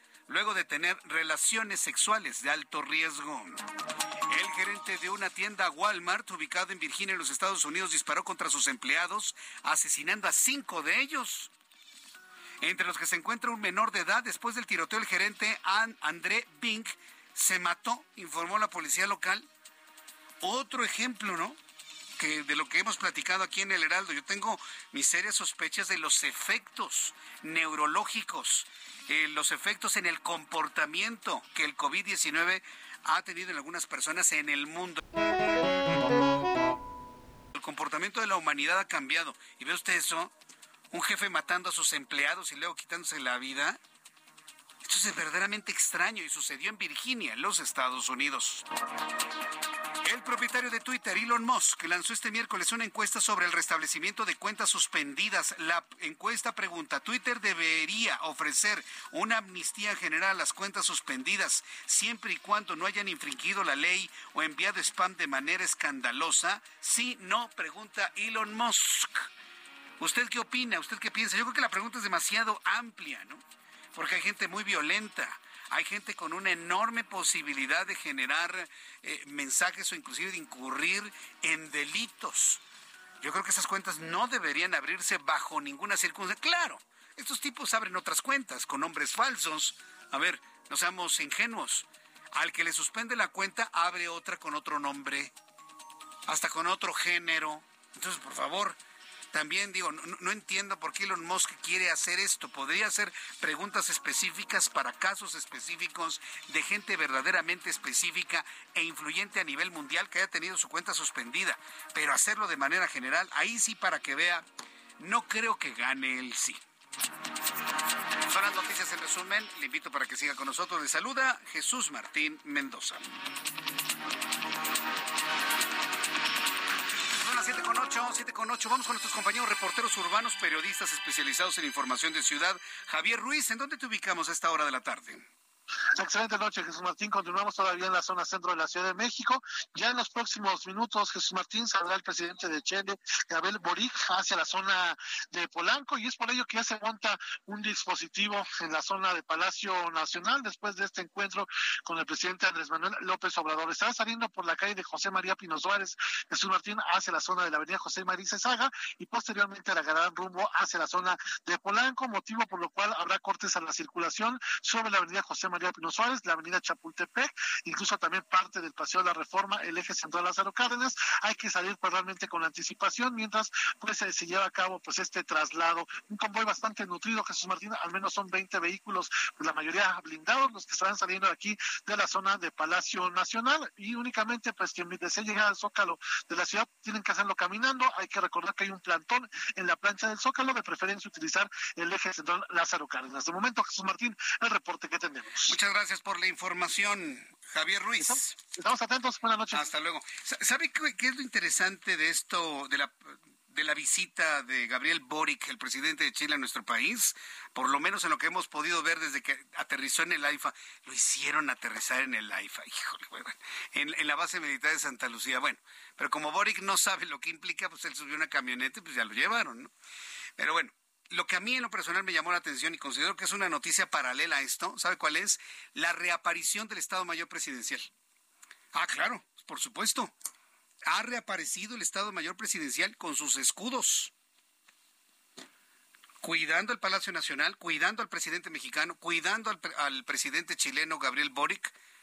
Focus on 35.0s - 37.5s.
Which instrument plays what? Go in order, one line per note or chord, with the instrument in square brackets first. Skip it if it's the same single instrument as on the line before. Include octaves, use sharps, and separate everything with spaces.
[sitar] G#3 [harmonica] E4
[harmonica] F#4
[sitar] G#3
[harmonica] E4
B3
[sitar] F#3 [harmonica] C#4
[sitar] E3
C#3
B2
[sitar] C#3 [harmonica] B3
[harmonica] C#4
F#4
[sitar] B2 [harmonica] E4